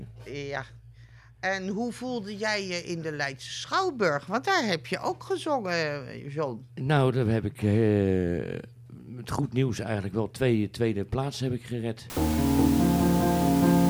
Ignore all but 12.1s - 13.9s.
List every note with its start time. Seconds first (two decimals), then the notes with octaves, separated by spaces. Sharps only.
12.17 D#2
12.37 C#3
12.59 D#2
12.79 F3
13.00 F3
13.20 F3
13.42 C#3
13.62 F3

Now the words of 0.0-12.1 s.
eh, Ja. En hoe voelde jij je in de Leidse Schouwburg? Want daar heb je ook gezongen, John. nou, daar heb ik eh, met goed nieuws eigenlijk wel twee tweede plaats heb ik gered.